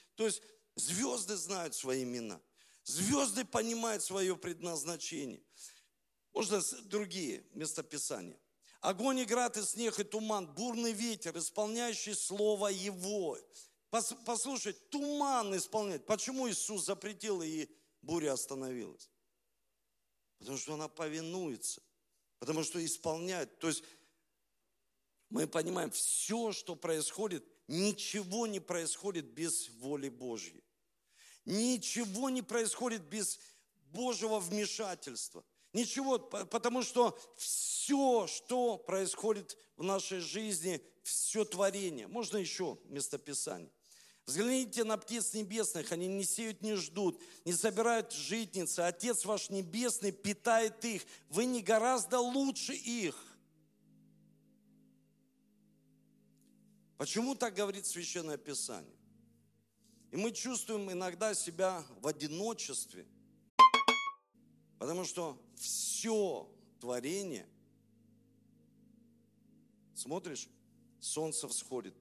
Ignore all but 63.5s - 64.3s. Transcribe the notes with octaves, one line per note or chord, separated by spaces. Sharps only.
C6
C#6
C#6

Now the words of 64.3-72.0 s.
потому что все творение, смотришь, солнце всходит.